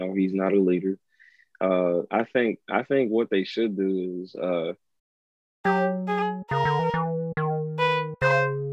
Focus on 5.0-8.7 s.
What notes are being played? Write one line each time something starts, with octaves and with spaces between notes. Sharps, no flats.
F#3 G4
G#4
C#3 A#4
D3
E3
E3
D#3
B4
C#3 C5